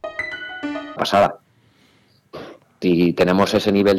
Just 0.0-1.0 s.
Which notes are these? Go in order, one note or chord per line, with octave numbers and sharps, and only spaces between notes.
D#5
B6
F#6
F#5
D4
D#5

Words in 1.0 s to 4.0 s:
pasada. Y tenemos ese nivel